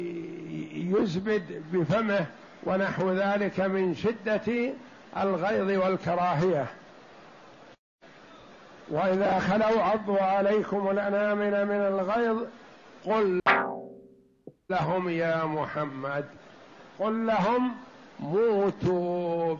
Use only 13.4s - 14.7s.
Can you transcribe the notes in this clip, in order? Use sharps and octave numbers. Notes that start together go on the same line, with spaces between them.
C3 F#3 G3 A#3 B3 C#4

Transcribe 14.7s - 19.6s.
لهم يا محمد قل لهم موتوا